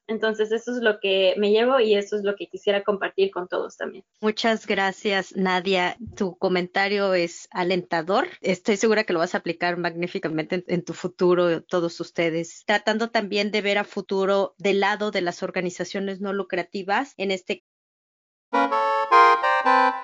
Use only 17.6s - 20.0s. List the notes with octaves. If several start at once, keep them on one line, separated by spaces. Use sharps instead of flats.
A#3 C#4 A#4 B4
A4 C#5
F4 G#4 A#4 G5 G#5 C6
C5 D5 G5 A#5
C4 B4 G5 A5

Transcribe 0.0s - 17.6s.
Entonces eso es lo me llevo y eso es lo que quisiera compartir con todos también. Muchas gracias, Nadia. Tu comentario es alentador. Estoy segura que lo vas a aplicar magníficamente en, tu futuro, todos ustedes. Tratando también de ver a futuro del lado de las organizaciones no lucrativas, en este